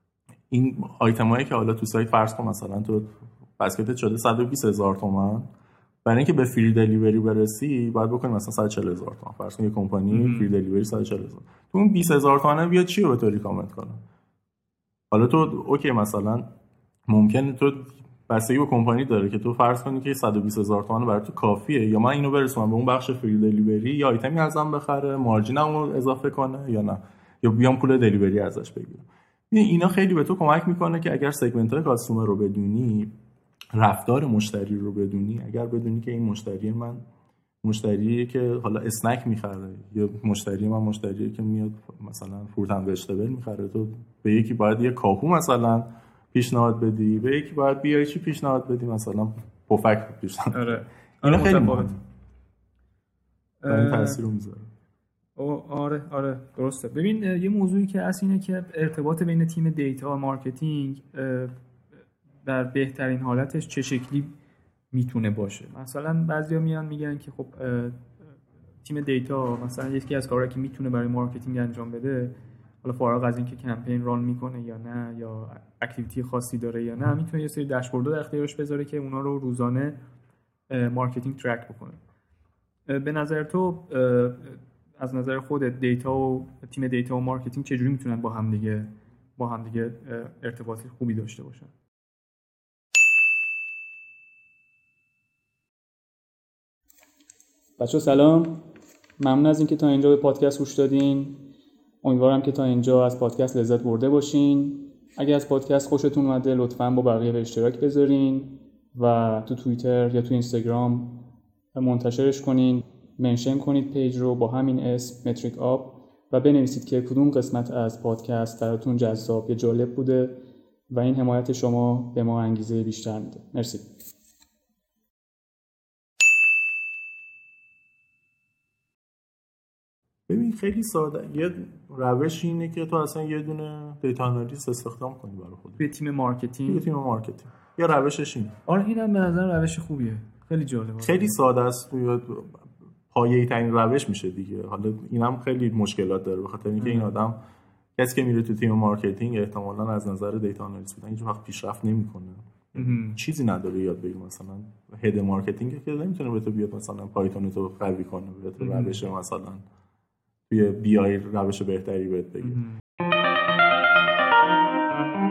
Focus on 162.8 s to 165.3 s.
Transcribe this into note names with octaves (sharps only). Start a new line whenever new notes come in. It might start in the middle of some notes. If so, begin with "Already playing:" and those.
F3
D#5
C4 D5
D#5
F3 D#5
F5
C4 D#5
F5
F3 D#5
D#5
C4 D5
A#4
F3 D#4
C4
D3
G3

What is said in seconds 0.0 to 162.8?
این آیتم هایی که حالا تو سایت فرض کن مثلا تو basketت شده 120 هزار تومن. برای اینکه به free delivery برسی باید بکنی مثلا 140 هزار تومان. فرض کن یه company free delivery 140 هزار. تو اون 20 هزار تومنه بیا چی رو به تو recommend کنه حالا تو okay مثلا ممکن تو بستگی به کمپانی داره که تو فرض کنی که 120 هزار تومان برای تو کافیه یا من اینو برسونم به اون بخش free delivery یا itemی ازم بخره marginم رو اضافه کنه یا نه. یا بیام پول delivery ازش بگیرم. اینا خیلی به تو کمک می‌کنه که اگر segment های customer رو بدونی رفتار مشتری رو بدونی اگر بدونی که این مشتری من مشتریه که حالا snack می‌خره یا مشتری من مشتریه که میاد مثلا fruit and vegetable می‌خره. تو به یکی باید یه کاهو مثلا پیشنهاد بدی به یکی باید بیای چی پیشنهاد بدی؟ مثلا پفک پیشنهاد. آره. آره خیلی مهمه. تاثیر می‌ذاره. آره آره درسته. ببین یه موضوعی که از اینه که ارتباط بین تیم data و marketing در بهترین حالتش چه شکلی می‌تونه باشه؟ مثلا بعضیا میان میگن که خب تیم data مثلا یکی از کارهایی که می‌تونه برای marketing انجام بده حالا فارغ از اینکه campaign run می‌کنه یا نه یا activity خاصی داره یا نه می‌تونه یه سری داشبورد در اختیارش بذاره که اونا رو روزانه marketing track بکنه. به نظر تو از نظر خود data و تیم data و marketing چجوری می‌تونن با هم دیگه با هم دیگه ارتباط خوبی داشته باشن؟ بچه‌ها سلام. ممنون از اینکه تا اینجا به پادکست گوش دادین. امیدوارم که تا اینجا از پادکست لذت برده باشین. اگر از پادکست خوشتون اومده لطفا با بقیه به اشتراک بذارین و تو توییتر یا تو اینستاگرام منتشرش کنین. mention کنید پیج رو با همین اسم متریک آب و بنویسید که کدوم قسمت از پادکست براتون جذاب یا جالب بوده و این حمایت شما به ما انگیزه بیشتر میده. مرسی ببین خیلی ساده. یه روش اینه که تو اصلا یه دونه data analyst استخدام کنی برای خودت. به تیم marketing. به تیم marketing. یه روشش این آره اینم به نظر روش خوبیه. خیلی جالبه. خیلی ساده است. پایه‌ای ترین روش میشه دیگه. حالا اینم خیلی مشکلات داره. بخاطر اینکه این آدم کسی که میره تو تیم marketing احتمالا از نظر data analyst بودن هیچ وقت پیشرفت نمی‌کنه. چیزی نداره یاد بگیره مثلا. head marketing که نمی‌تونه به تو بیاد مثلا پایتونتو قوی کنه به تو روش مثلا توی BI روش بهتری بهت بگه.